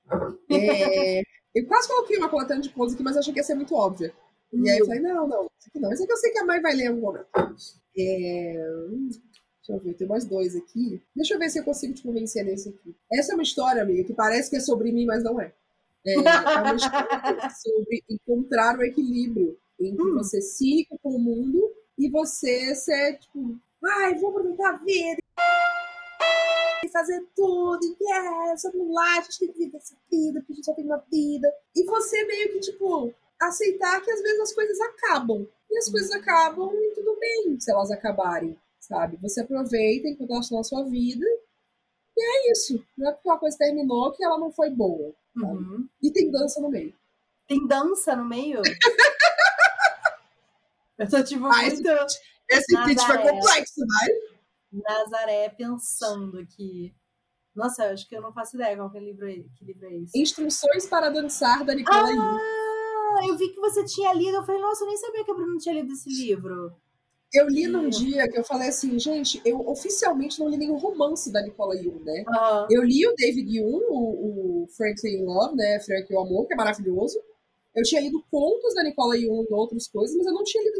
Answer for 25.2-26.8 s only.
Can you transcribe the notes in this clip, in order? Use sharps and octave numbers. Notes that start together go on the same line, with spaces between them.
F5
E5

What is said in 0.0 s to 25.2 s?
É, eu quase coloquei uma coletânea de contos aqui, mas achei que ia ser muito óbvia. E aí eu falei, não, não, isso aqui não. Isso aqui eu sei que a mãe vai ler em algum momento. É, hum, Deixa eu ver, tem mais dois aqui. Deixa eu ver se eu consigo te convencer nesse aqui. Essa é uma história, amiga, que parece que é sobre mim, mas não é. É, é uma história sobre encontrar o equilíbrio entre Hum. você se ir com o mundo e você ser, tipo, ai, vou aproveitar a vida